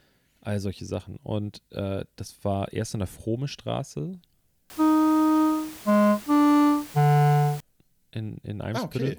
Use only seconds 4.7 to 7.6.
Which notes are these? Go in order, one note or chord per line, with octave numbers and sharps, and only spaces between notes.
D#4
G#3
D4
D3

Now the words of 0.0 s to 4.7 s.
all solche Sachen. Und äh, das war erst an der Frome Straße